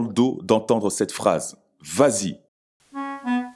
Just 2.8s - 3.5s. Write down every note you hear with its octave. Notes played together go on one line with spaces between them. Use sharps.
C#4
B3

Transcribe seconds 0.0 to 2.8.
le dos d'entendre cette phrase. Vas-y.